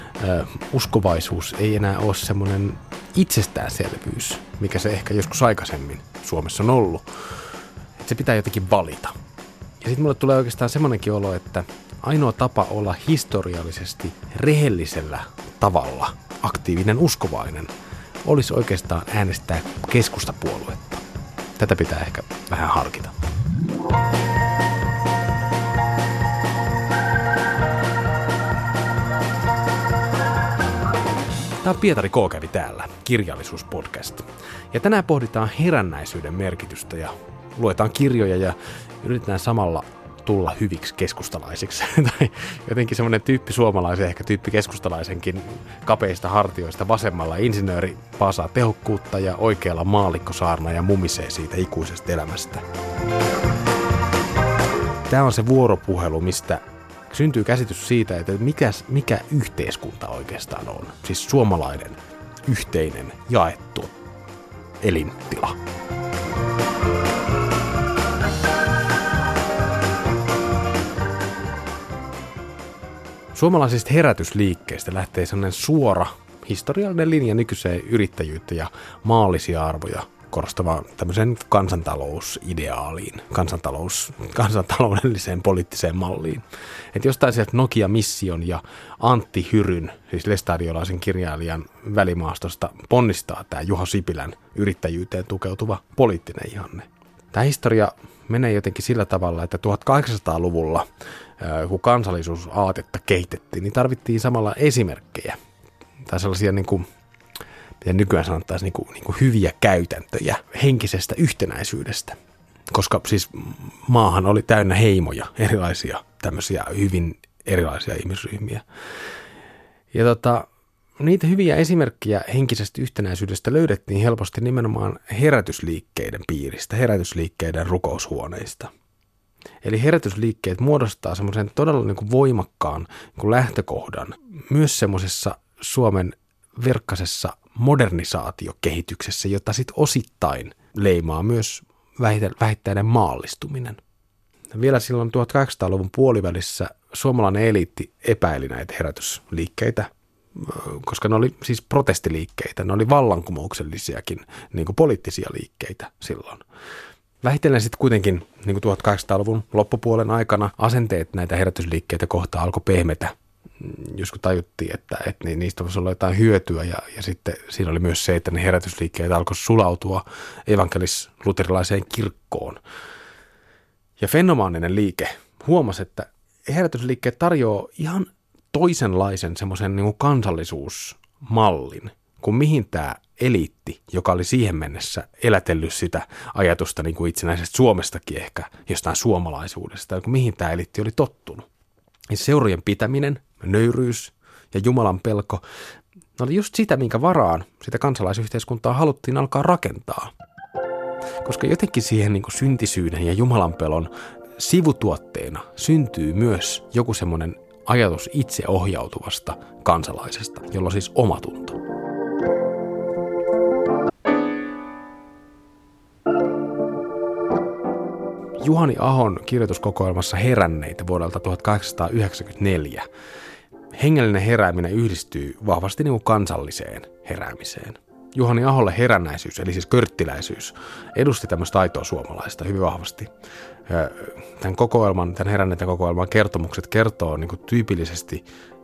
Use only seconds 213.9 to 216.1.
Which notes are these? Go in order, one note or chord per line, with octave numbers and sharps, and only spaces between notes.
B3 D4 E4 G#4 C5 C#5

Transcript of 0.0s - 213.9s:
ö, uskovaisuus ei enää ole semmoinen itsestäänselvyys, mikä se ehkä joskus aikaisemmin Suomessa on ollut. Että se pitää jotenkin valita. Ja sitten mulle tulee oikeastaan semmoinenkin olo, että ainoa tapa olla historiallisesti rehellisellä tavalla aktiivinen uskovainen olisi oikeastaan äänestää keskustapuoluetta. Tätä pitää ehkä vähän harkita. Tämä on Pietari K. kävi täällä, kirjallisuuspodcast. Ja tänään pohditaan herännäisyyden merkitystä ja luetaan kirjoja ja yritetään samalla tulla hyviksi keskustalaisiksi. tai jotenkin semmoinen tyyppi suomalaisen, ehkä tyyppi keskustalaisenkin kapeista hartioista vasemmalla insinööri pasaa tehokkuutta ja oikealla maallikko saarna ja mumisee siitä ikuisesta elämästä. Tämä on se vuoropuhelu, mistä syntyy käsitys siitä, että mikä, mikä yhteiskunta oikeastaan on. Siis suomalainen yhteinen jaettu elintila. Suomalaisista herätysliikkeistä lähtee sellainen suora historiallinen linja nykyiseen yrittäjyyttä ja maallisia arvoja korostavaan tämmöiseen kansantalousideaaliin, kansantalous, kansantaloudelliseen poliittiseen malliin. Että jostain sieltä Nokia Mission ja Antti Hyryn, siis lestadiolaisen kirjailijan välimaastosta, ponnistaa tämä Juho Sipilän yrittäjyyteen tukeutuva poliittinen ihanne. Tämä historia menee jotenkin sillä tavalla, että 1800-luvulla, kun kansallisuusaatetta kehitettiin, niin tarvittiin samalla esimerkkejä tai sellaisia niin kuin, miten nykyään sanottaisiin, niin kuin, niin kuin hyviä käytäntöjä henkisestä yhtenäisyydestä. Koska siis maahan oli täynnä heimoja, erilaisia tämmöisiä hyvin erilaisia ihmisryhmiä. Ja tota, niitä hyviä esimerkkejä henkisestä yhtenäisyydestä löydettiin helposti nimenomaan herätysliikkeiden piiristä, herätysliikkeiden rukoushuoneista. Eli herätysliikkeet muodostaa semmoisen todella niin kuin voimakkaan niin kuin lähtökohdan myös semmoisessa Suomen verkkasessa modernisaatiokehityksessä, jota sitten osittain leimaa myös vähittäinen maallistuminen. Vielä silloin 1800-luvun puolivälissä suomalainen eliitti epäili näitä herätysliikkeitä koska ne oli siis protestiliikkeitä, ne oli vallankumouksellisiakin niin kuin poliittisia liikkeitä silloin. Vähitellen sitten kuitenkin niin kuin 1800-luvun loppupuolen aikana asenteet näitä herätysliikkeitä kohtaan alkoi pehmetä, just kun tajuttiin, että, että niistä voisi olla jotain hyötyä ja, ja sitten siinä oli myös se, että ne herätysliikkeet alkoi sulautua evankelis-luterilaiseen kirkkoon. Ja fenomaaninen liike huomasi, että herätysliikkeet tarjoaa ihan toisenlaisen semmoisen niin kansallisuusmallin kuin mihin tämä eliitti, joka oli siihen mennessä elätellyt sitä ajatusta niin kuin itsenäisestä Suomestakin ehkä, jostain suomalaisuudesta, kuin mihin tämä eliitti oli tottunut. Ja seurojen pitäminen, nöyryys ja Jumalan pelko, ne oli just sitä, minkä varaan sitä kansalaisyhteiskuntaa haluttiin alkaa rakentaa. Koska jotenkin siihen niin kuin syntisyyden ja Jumalan pelon sivutuotteena syntyy myös joku semmoinen ajatus itseohjautuvasta kansalaisesta, jolla siis omatunto.